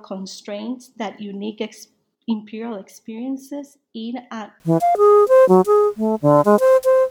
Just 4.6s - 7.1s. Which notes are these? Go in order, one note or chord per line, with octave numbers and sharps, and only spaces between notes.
E3
F5
G#4
C5
F#3
G#4
A3
D3
G#3
C5
C5